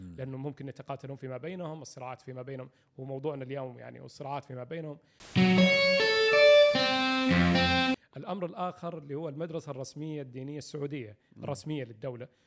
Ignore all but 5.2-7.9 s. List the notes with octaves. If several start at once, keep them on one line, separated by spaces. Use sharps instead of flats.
F#3
C#5
A4
D5
C4
F2
C4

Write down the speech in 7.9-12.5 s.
الأمر الآخر اللي هو المدرسة الرسمية الدينية السعودية الرسمية للدولة.